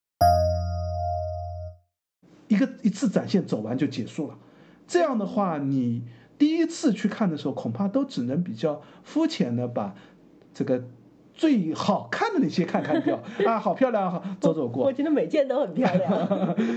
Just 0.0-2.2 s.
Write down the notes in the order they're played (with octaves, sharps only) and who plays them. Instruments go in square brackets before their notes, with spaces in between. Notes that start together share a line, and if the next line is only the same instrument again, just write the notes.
[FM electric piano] F2 D#5 F5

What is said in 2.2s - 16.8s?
一个一次展现走完就结束了，这样的话你第一次去看的时候恐怕都只能比较肤浅的把这个最好看的那些看看掉 啊，好漂亮，好走走过。我觉得每件都很漂亮。